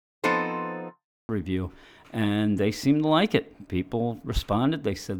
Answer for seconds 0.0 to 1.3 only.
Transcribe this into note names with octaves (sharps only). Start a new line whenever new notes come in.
F3 B3 C4 D#4 A4 C5